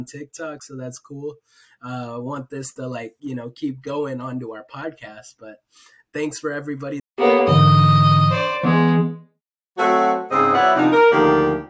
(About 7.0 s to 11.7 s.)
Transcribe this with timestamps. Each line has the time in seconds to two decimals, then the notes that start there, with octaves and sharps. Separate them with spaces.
7.18 A#3 B3 G4 A4 C#5
7.48 G#2 D3 E3 D#5
8.30 C5 D5
8.63 E3 G#3 B3
9.78 F#3 A3 C4 F#4
10.31 G#2 C#3 C4 D#5
10.54 F#3 B3 E4 D5 E5 F#5
10.75 C3 F3 D4 D#4
10.92 A#4
11.11 D2 D#3 F3 A#3 G4 D5